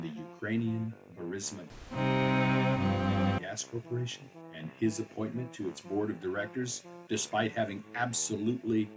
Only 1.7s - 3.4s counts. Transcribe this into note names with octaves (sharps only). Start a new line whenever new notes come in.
C3 G3 C4 D#4
G2 F3 C4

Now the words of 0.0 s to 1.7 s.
the Ukrainian Burisma